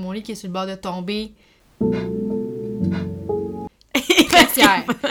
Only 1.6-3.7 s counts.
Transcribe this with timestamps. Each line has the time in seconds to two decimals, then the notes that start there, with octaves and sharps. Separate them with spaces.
1.81 C#2 B2 F#3 A4
2.30 A4
2.80 F#1 F#2 E3
3.29 G#4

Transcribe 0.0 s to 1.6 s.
mon lit qui est sur le bord de tomber.